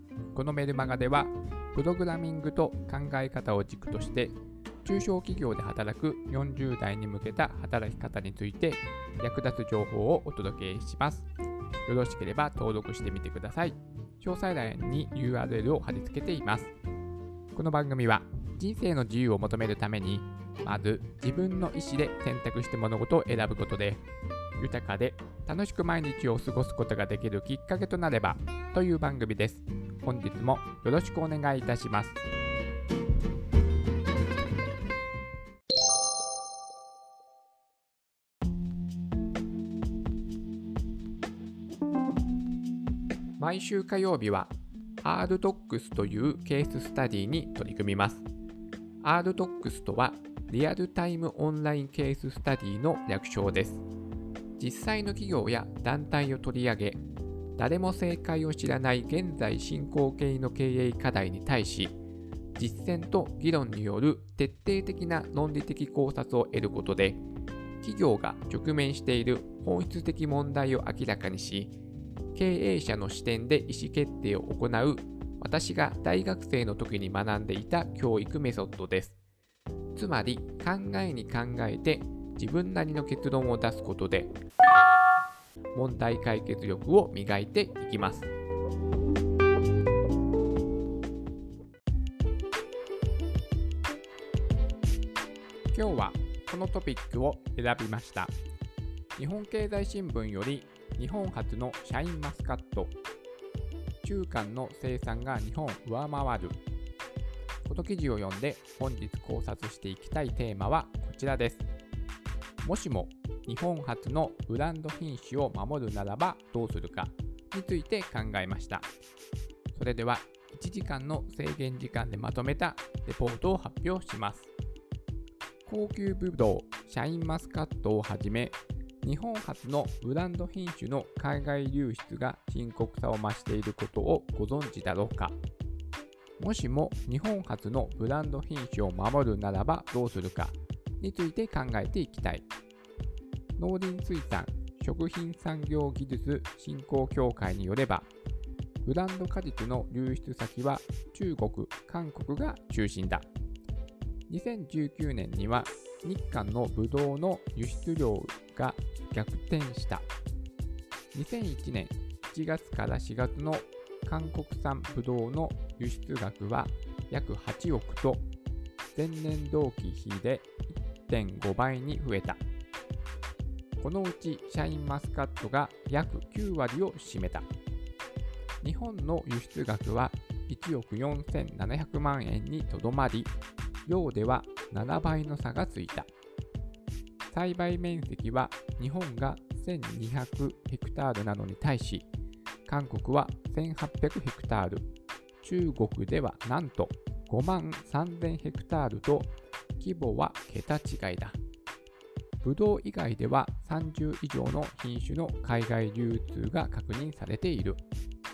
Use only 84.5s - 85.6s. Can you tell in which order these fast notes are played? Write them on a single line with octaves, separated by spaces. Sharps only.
F#5 A6 D6 C#6 F6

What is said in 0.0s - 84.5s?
このメルマガではプログラミングと考え方を軸として 中小企業で働く40代に向けた働き方について 役立つ情報をお届けします。よろしければ登録してみてください。詳細欄に URL を貼り付けています。この番組は人生の自由を求めるためにまず自分の意思で選択して物事を選ぶことで豊かで楽しく毎日を過ごすことができるきっかけとなればという番組です。本日もよろしくお願いいたします。毎週火曜日は RDocs というケーススタディに取り組みます。RDocs とは リアルタイムオンラインケーススタディの略称です。実際の企業や団体を取り上げ、誰も正解を知らない現在進行形の経営課題に対し、実践と議論による徹底的な論理的考察を得ることで、企業が直面している本質的問題を明らかにし、経営者の視点で意思決定を行う私が大学生の時に学んでいた教育メソッドです。つまり考えに考えて自分なりの結論を出すことで